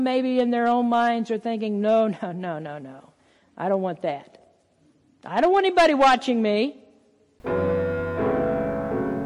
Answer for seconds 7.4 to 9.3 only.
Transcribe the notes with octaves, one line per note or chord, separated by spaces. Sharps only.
F#2 E3 B3
C#2 C#3 E3 A3 E4
C#3 F#3 A3